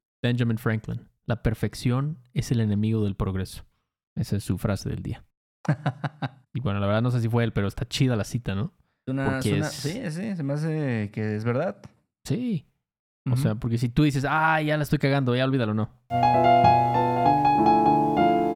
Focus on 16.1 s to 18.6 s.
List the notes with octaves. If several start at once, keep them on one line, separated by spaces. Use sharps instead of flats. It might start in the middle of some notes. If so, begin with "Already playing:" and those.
Already playing: B2 F5
G#5
B3 F4 E5
F5
B2 G#5
B3 F4 A5
F5
D3 G#5
G#5
F3 A3 E4
G#5
D3 G#5
F3 A3 E4 F5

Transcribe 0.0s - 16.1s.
Benjamin Franklin, la perfección es el enemigo del progreso. Esa es su frase del día. Y bueno, la verdad no sé si fue él, pero está chida la cita, ¿no? Una- es- Sí, sí, se me hace que es verdad. Sí. O sea, porque si tú dices, ah, ya la estoy cagando, ya olvídalo, no.